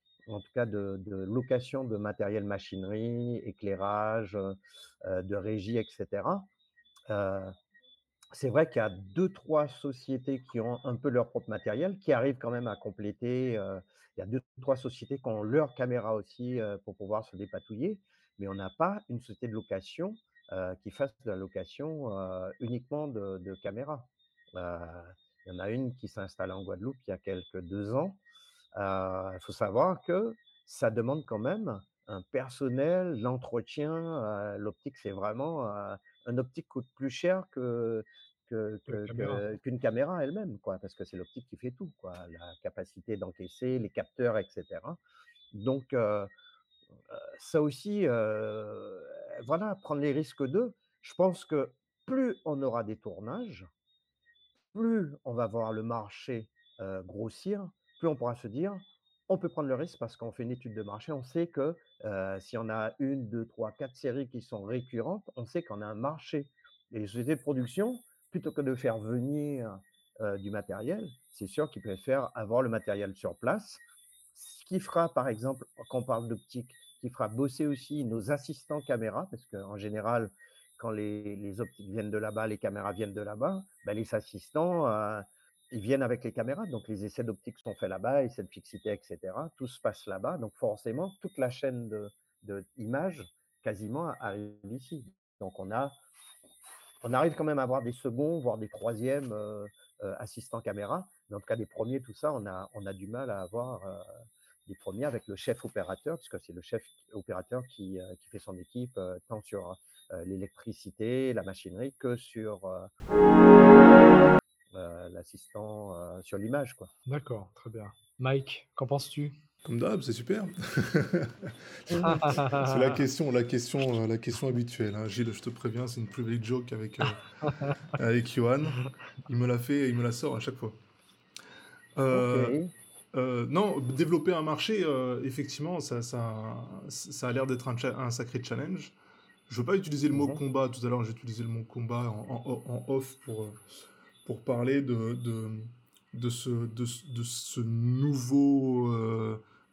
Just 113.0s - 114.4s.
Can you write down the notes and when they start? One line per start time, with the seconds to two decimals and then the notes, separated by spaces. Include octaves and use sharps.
113.11 D#3 F#3 A#3 C#4 G#4
113.86 A#4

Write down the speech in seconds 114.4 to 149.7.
l'assistant, heu, sur l'image, quoi. D'accord, très bien. Mike, qu'en penses-tu? Comme d'hab, c'est super. C'est la question la question, heu, la question habituelle, hein. Gilles, je te préviens, c'est une private joke avec, heu, avec Yoann. Il me la fait il me la sort à chaque fois. Heu, non, développer un marché, effectivement, ça ça ça a l'air d'être un sacré challenge. Je veux pas utiliser le mot Mmh combat, tout à l'heure j'ai utilisé le mot combat en en en off pour, pour parler de de de ce de de ce nouveau, heu,